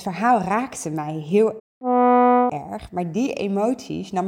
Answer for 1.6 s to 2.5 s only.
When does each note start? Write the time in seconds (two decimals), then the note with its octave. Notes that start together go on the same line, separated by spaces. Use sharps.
1.84 B3